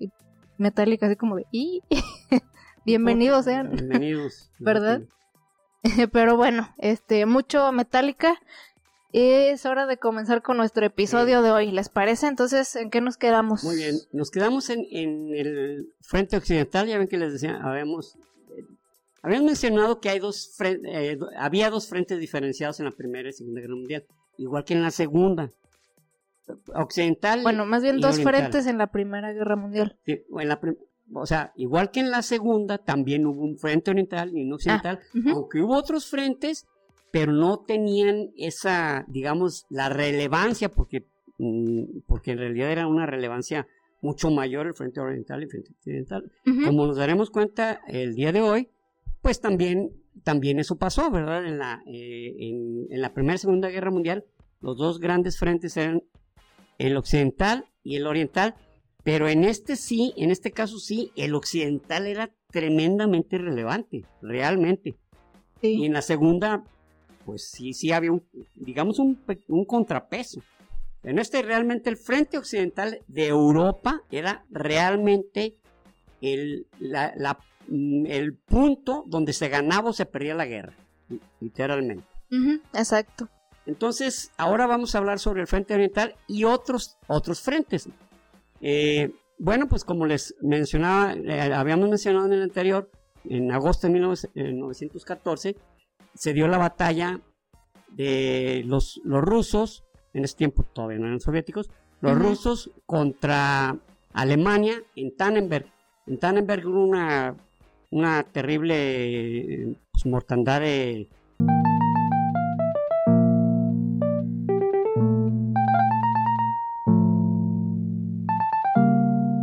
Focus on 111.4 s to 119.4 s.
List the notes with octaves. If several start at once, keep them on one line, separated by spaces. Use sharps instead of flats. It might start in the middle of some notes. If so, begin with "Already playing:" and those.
Already playing: A2 E3 A#3
G5
A5
A#5
A5
G5
F5
E5
D5
E5
A#2 F3 A#3
D5
G4
G4
G4
A4
A#2 A3
G5
G5
F5
G5
A5
A#5
A5
A#5
A#5
A2 F3 A3
A5
A5
A5
G5
C#3 G3 A#3 F5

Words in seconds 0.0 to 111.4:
Y Metallica así como de, ¿y? Bienvenidos sean. Bienvenidos. ¿Verdad? Pero bueno, este, mucho Metallica. Es hora de comenzar con nuestro episodio de hoy, ¿les parece? Entonces, ¿en qué nos quedamos? Muy bien, nos quedamos en, en el frente occidental, ya ven que les decía, habíamos, eh, habían mencionado que hay dos eh, había dos frentes diferenciados en la Primera y Segunda Guerra Mundial, igual que en la Segunda. Occidental. Bueno, más bien dos frentes en la Primera Guerra Mundial. Sí, en la o sea, igual que en la Segunda, también hubo un frente oriental y un occidental, ah, aunque hubo otros frentes pero no tenían esa, digamos, la relevancia, porque, mm, porque en realidad era una relevancia mucho mayor el frente oriental y el frente occidental. Como nos daremos cuenta el día de hoy, pues también, también eso pasó, ¿verdad? En la, eh, en, en la Primera y Segunda Guerra Mundial, los dos grandes frentes eran el occidental y el oriental, pero en este sí, en este caso sí, el occidental era tremendamente relevante, realmente. Y en la segunda, pues sí, sí había un, digamos, un, contrapeso. En este realmente el frente occidental de Europa era realmente el, mm, el punto donde se ganaba o se perdía la guerra, literalmente. exacto. Entonces, ahora vamos a hablar sobre el frente oriental y otros, otros frentes. Eh, bueno, pues como les mencionaba, eh, habíamos mencionado en el anterior, en agosto de 1914, se dio la batalla de los, los rusos, en ese tiempo todavía no eran soviéticos, los rusos contra Alemania en Tannenberg. En Tannenberg hubo una, una terrible pues, mortandad de,